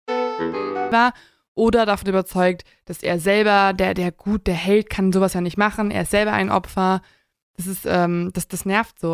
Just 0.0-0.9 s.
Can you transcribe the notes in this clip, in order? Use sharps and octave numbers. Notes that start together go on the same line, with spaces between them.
B3 A4
E2
G2 G#4
F#4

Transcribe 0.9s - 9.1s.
war oder davon überzeugt, dass er selber, der, der gut, der Held kann sowas ja nicht machen, er ist selber ein Opfer. Das ist, ähm, das, das nervt so,